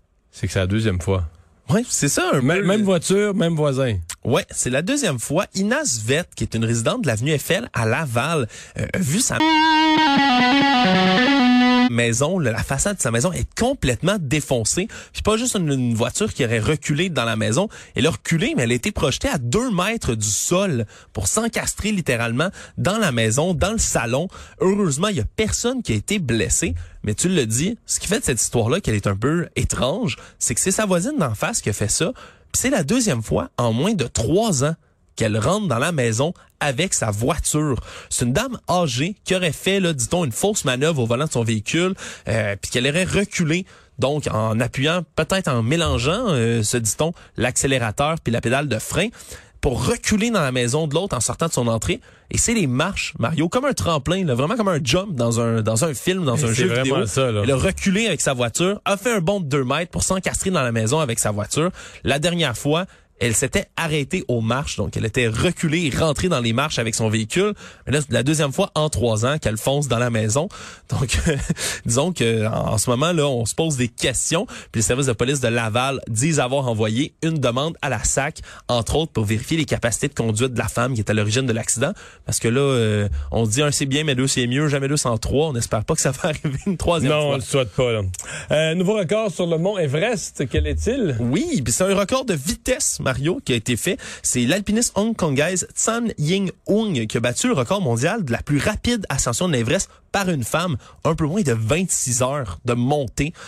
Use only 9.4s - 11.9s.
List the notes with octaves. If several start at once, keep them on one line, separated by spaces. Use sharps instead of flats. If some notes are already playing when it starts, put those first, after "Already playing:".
Already playing: D#4
D#4
C#4
C#4
B3
B3
C#4
C#4
B3
F#3
F#3
F#3
B3
C#4
B3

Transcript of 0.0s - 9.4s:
c'est que c'est la deuxième fois. Oui, c'est ça. Un même voiture, même voisin. Ouais, c'est la deuxième fois. Inas Vett, qui est une résidente de l'avenue Eiffel à Laval, euh, a vu sa